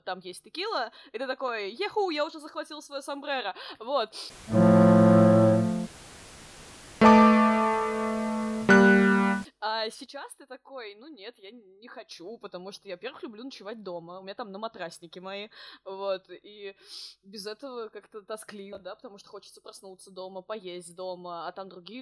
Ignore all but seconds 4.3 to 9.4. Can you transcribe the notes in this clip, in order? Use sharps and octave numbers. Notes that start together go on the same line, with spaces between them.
A2 F3 A3
A3 B4 D#5 A5 D6
G3 A#3 F#6